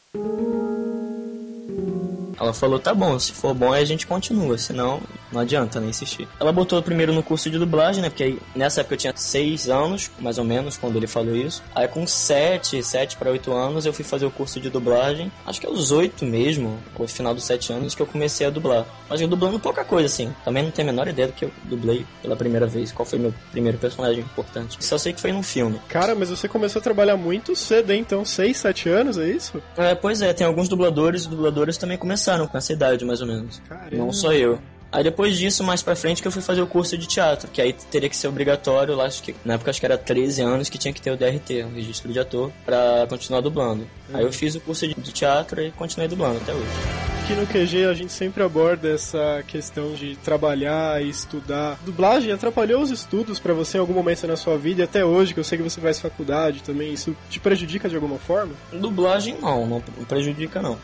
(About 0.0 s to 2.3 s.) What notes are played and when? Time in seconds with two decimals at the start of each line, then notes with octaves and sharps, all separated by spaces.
0.15 G#3 G#4
0.24 A3 A4
0.38 A#3 A#4
0.53 G#3 G#4
1.69 G3 G4
1.78 F#3 F#4
1.88 F3 F4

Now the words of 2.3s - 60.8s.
Ela falou, tá bom, se for bom aí a gente continua, senão não adianta nem insistir. Ela botou primeiro no curso de dublagem, né, porque aí, nessa época eu tinha seis anos, mais ou menos, quando ele falou isso. Aí com sete, sete pra oito anos eu fui fazer o curso de dublagem, acho que aos oito mesmo, ou final dos sete anos, que eu comecei a dublar. Mas eu dublando pouca coisa, assim. Também tenho a menor ideia do que eu dublei pela primeira vez, qual foi meu primeiro personagem importante. Só sei que foi num filme. Cara, mas você começou a trabalhar muito cedo, hein? Então, 6, 7 anos, é isso? É, pois é, tem alguns dubladores e dubladoras também começaram com essa idade, mais ou menos. Caramba. Não só eu. Aí depois disso, mais pra frente, que eu fui fazer o curso de teatro, que aí teria que ser obrigatório, lá, acho que, na época acho que era 13 anos que tinha que ter o DRT, o registro de ator, pra continuar dublando. Aí eu fiz o curso de teatro e continuei dublando até hoje. Aqui no QG a gente sempre aborda essa questão de trabalhar e estudar. Dublagem atrapalhou os estudos pra você em algum momento na sua vida e até hoje, que eu sei que você faz faculdade também, isso te prejudica de alguma forma? Dublagem não, não prejudica não.